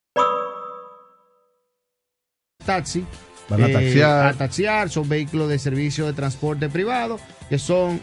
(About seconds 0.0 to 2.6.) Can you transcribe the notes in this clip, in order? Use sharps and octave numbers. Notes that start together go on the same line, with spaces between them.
B4 D5 B5 C#6 D#6 E6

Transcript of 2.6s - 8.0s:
taxi. Van a eh, taxiar. a taxiar, son vehículos de servicio de transporte privado, que son